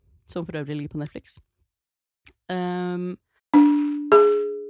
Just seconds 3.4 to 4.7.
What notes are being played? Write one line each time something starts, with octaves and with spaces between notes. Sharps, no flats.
D4
G#4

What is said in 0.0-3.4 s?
som for øvrig ligger på Netflix. Um,